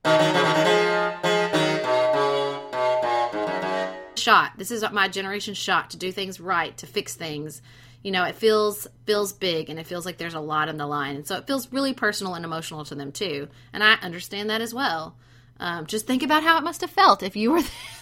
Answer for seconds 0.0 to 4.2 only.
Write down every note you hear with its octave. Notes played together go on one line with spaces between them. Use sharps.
B2 D#3
D#3 F#3
C#3 F3
B2 D#3
D#3 F#3
F3 G#3
F3 G#3
D#3 F#3
B2
C#3
B2
A#2
G#2
F#2
F#2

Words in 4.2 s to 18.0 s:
shot this is my generation's shot to do things right to fix things you know it feels feels big and it feels like there's a lot on the line and so it feels really personal and emotional to them too and i understand that as well um, just think about how it must have felt if you were